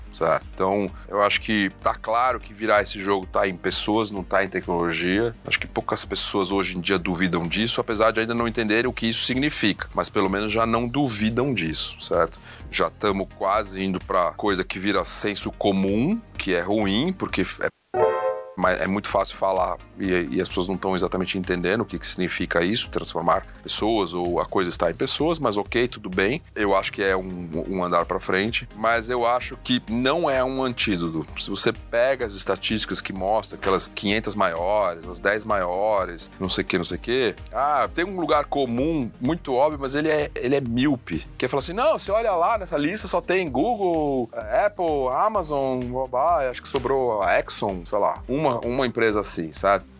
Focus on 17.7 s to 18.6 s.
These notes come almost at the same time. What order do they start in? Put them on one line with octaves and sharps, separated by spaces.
F#4 D#5 A4 C5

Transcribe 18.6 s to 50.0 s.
mais, é muito fácil falar e, e as pessoas não estão exatamente entendendo o que, que significa isso, transformar pessoas ou a coisa está em pessoas, mas ok, tudo bem. Eu acho que é um, um andar para frente, mas eu acho que não é um antídoto. Se você pega as estatísticas que mostram aquelas 500 maiores, as 10 maiores, não sei o que, não sei o que, ah, tem um lugar comum, muito óbvio, mas ele é, ele é míope. Que é falar assim, não, você olha lá nessa lista, só tem Google, Apple, Amazon, babá, acho que sobrou a Exxon, sei lá, uma, uma empresa assim, sabe?